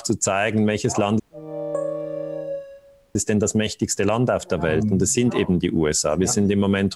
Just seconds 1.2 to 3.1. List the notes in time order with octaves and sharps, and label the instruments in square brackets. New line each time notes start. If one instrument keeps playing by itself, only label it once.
[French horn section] D#3 D5
[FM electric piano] C#5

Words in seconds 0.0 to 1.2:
zu zeigen, welches Land